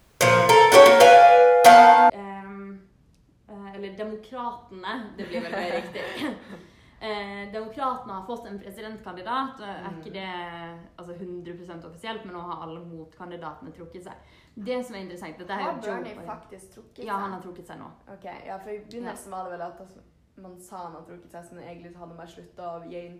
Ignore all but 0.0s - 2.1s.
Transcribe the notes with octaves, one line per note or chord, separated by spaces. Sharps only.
A#2 F3
A4 A#4
D4 F#4 G4 C#5
A#3
B4 D5 F5 G#5
D#3 B3 F5 A5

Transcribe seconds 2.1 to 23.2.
um, Eller demokratene, det blir vel mer riktig. Eh, Demokratene har fått en presidentkandidat. Er ikke det altså 100% offisielt, men nå har alle motkandidatene trukket seg. Det som er interessant, dette Har jo Joe Bernie faktisk trukket seg? Ja, han har trukket seg nå. Ok, ja, for I begynnelsen var det vel at altså, man sa han hadde trukket seg, men egentlig hadde han bare slutta å gi inn